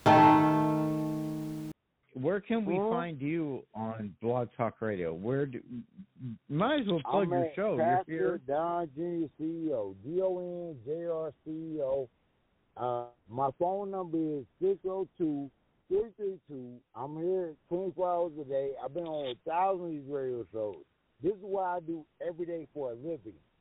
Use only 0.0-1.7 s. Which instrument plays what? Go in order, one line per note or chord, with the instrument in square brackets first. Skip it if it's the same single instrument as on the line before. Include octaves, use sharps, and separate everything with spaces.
[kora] D#3 A3 A4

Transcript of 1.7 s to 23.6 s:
where can we Mhm. find you on Blog Talk Radio? Where do might as well plug I'm your show. Pastor You're here. Don Jr. CEO. D O N J R CEO. Uh, my phone number is six zero two three three two. I'm here 24 hours a day. I've been on a thousand of these radio shows. This is what I do every day for a living.